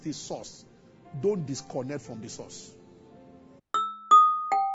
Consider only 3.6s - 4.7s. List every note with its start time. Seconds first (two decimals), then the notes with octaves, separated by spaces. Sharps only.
3.74 E6
4.11 D#6
4.52 G5